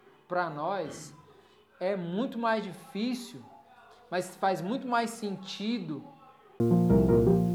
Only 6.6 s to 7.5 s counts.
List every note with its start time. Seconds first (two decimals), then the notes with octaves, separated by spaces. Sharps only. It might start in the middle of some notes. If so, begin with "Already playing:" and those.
Already playing: A#2
6.71 F3
6.90 C2 A#4
7.08 A#2 A#4
7.27 F3 G4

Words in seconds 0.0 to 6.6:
para nós, é muito mais difícil, mas faz muito mais sentido